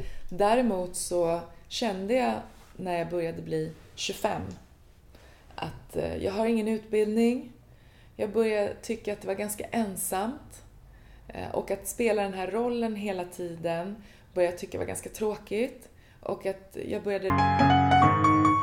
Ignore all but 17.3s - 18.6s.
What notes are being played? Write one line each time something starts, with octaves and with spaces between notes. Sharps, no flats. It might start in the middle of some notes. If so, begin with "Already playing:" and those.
Already playing: F#2 C#3 C6
G#5
F#2 C#3 G#5
F#5
F#5
G#2 D#3 C#6
C#6
C#6